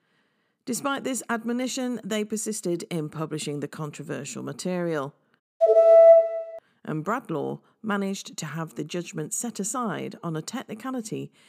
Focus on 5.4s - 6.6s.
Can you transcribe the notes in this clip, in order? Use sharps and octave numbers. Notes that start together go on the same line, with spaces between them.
E5
A4
E5